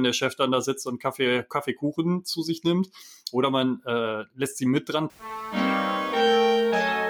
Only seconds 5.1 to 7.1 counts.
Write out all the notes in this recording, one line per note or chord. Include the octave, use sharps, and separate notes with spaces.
A3
G3 A#3 C4 D#4 B4 C#5 F5
A3 A#4 G5
F#3 C#4 A4 D#5 G#5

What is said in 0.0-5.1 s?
der Chef dann da sitzt und Kaffee, Kaffeekuchen zu sich nimmt, oder man äh, lässt sie mit dran